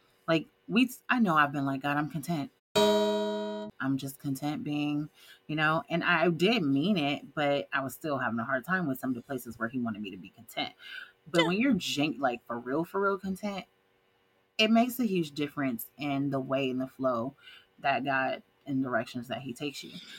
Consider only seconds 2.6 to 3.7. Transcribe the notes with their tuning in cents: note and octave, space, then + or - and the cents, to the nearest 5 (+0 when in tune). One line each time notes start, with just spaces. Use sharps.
G#3 +0 D#4 +45 D6 +0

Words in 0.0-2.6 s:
like we. I know I've been like God. I'm content.